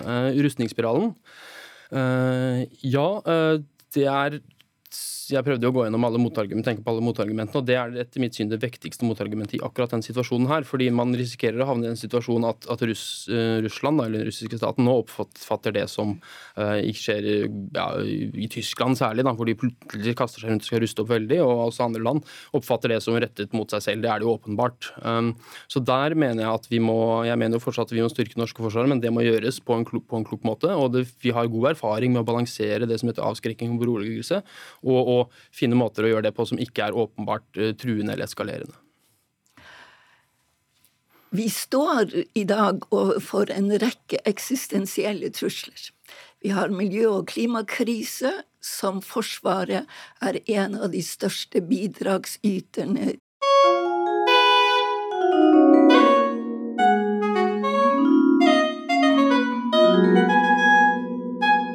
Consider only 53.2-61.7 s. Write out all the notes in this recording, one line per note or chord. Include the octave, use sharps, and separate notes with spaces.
C#5
F4 F5
G#5
G#4 G#5
B4
F#4 F#5
F4 F5
D#4 D#5
D#4 D#5
C#4 C#5
B3 B4
B4
A#3 A#4 C#5
G#3 G#4 F#5
G#4
F#4
C#5
A#3
B3
C#4
D#4
F4
F5
D#5
C#4 F5
D#5
A#3
C#5
A#3 B4
B3
F4 D#5
F#3 F#4
G#3 G#4
A#3 A#4
B3 B4 F#5
G#5
G#5
G#5
G#5